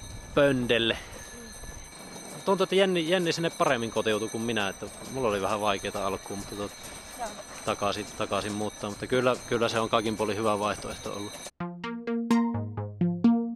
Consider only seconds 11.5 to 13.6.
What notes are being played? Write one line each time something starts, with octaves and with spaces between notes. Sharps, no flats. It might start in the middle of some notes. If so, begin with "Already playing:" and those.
F3
A#3
A#3
A#3 A#5 C6
G#2
G#2
F3
A#3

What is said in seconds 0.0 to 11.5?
pöndelle. Tuntuu, että Jenni, Jenni sinne paremmin kotiutui kuin minä, että mulla oli vähän vaikeaa alkuun, mutta tuota, takaisin, takaisin muuttaa, mutta kyllä, kyllä se on kaikin puolin hyvä vaihtoehto ollut.